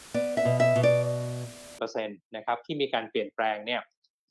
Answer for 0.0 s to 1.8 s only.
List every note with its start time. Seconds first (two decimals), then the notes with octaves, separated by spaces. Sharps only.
0.14 B3 D5
0.37 E5
0.45 B2
0.60 E5
0.76 B2
0.83 D5